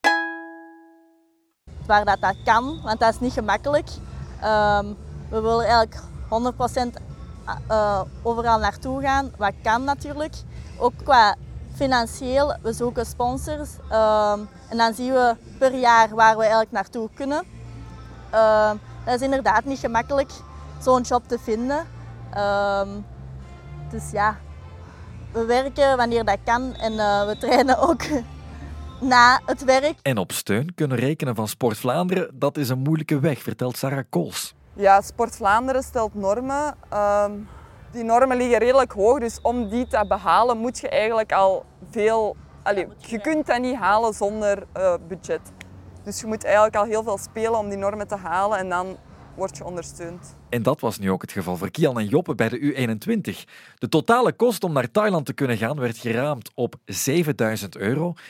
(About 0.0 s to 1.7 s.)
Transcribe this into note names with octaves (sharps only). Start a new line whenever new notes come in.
E4 G#5